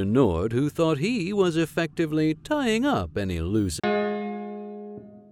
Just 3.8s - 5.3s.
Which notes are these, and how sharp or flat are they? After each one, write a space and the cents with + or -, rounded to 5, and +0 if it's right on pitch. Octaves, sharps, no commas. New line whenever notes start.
G#3 +0 F4 +35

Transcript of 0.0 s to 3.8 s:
Nord, who thought he was effectively tying up any loose